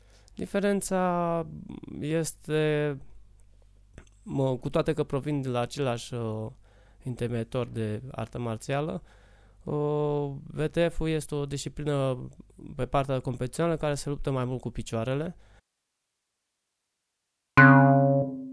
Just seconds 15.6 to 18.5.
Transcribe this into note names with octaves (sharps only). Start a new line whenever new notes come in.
C#3 C4 F#6